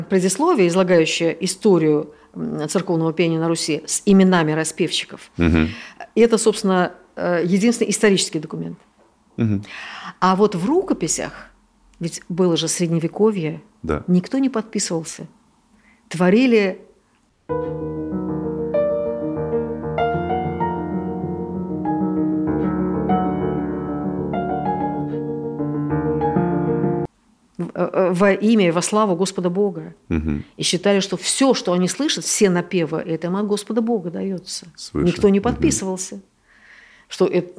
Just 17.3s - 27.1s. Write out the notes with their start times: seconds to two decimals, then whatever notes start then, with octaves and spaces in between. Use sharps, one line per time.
17.49 D#2 B4
17.65 D#2
17.81 D#2
17.96 D#3
18.12 F#3
18.28 D#2
18.43 A#3
18.58 A#3
18.74 A#3 D5
18.89 A#3
19.05 A#3
19.21 D#3
19.36 D#2
19.52 A#3
19.68 A#3
19.83 D#2
19.98 A#3 F5
20.14 F2
20.29 A#3 F#5
20.45 F2
20.60 F2 A#5
20.76 D#3
20.92 F#3
21.07 A#3
21.23 F2
21.39 A#3
21.54 F#3
21.69 D#3
21.85 D#3 G#5
22.01 F#3
22.16 D#3
22.32 D#3
22.47 D2
22.63 F#3
22.79 F#3
22.94 D2
23.09 F#3 F#5
23.25 D3
23.41 D2
23.57 D3
23.72 D3
23.88 D3
24.03 F#3
24.18 D2
24.33 F#3 F5
24.49 D3 F#5
24.65 F#3 G#5
24.80 D3 G#5
24.96 D3
25.12 A#3
25.27 A#3
25.43 A#3
25.59 D3
25.74 D3
25.90 D#2
26.05 A#3
26.21 A#3 G#5
26.36 F3
26.52 D3
26.67 A#3
26.83 F3